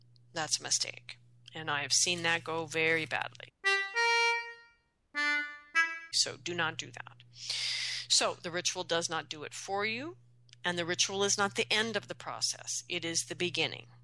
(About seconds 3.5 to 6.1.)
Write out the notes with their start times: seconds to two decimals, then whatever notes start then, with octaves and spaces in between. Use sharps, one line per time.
3.65 G4
3.95 A#4
5.16 D4
5.76 E4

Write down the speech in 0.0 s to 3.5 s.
That's a mistake. And I have seen that go very badly.